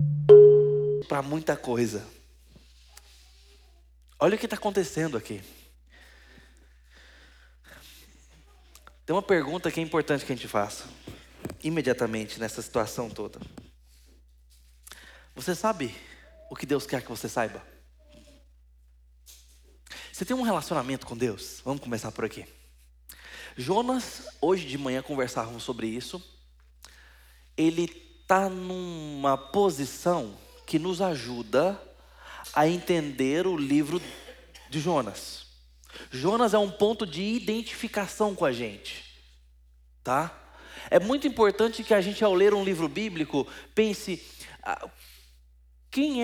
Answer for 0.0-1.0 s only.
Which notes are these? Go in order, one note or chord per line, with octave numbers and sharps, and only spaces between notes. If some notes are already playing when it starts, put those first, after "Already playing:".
Already playing: D3
G#4